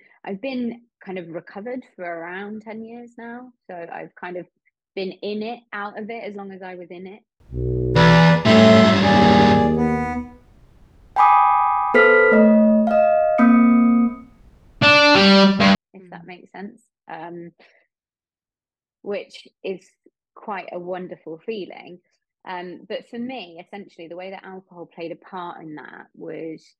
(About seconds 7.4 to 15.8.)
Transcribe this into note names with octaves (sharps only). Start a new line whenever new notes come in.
B1
E2 B4 D5
F#2 A2 G3 E5 C6
D#2 G#4 D5
B3
G5 G#5 B5 D6 D#6
B3 A4 B4 C5 F6 B6
A3 C#5 D#5
D#5 F5
A#3 C4 D#6 C#7
D4
G3
G2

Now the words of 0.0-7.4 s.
I've been kind of recovered for around 10 years now. So I've kind of been in it, out of it, as long as I was in it